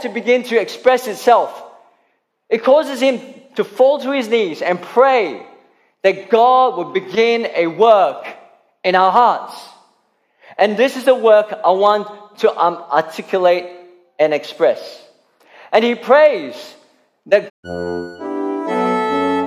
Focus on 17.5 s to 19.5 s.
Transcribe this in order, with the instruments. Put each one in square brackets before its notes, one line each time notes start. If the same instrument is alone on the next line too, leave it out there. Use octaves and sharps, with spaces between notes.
[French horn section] F2 [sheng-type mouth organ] F#6
[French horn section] B3 D4 G4 [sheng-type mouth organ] E4
[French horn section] F#3 B3 [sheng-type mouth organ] A4 E5
[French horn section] F#2 C#4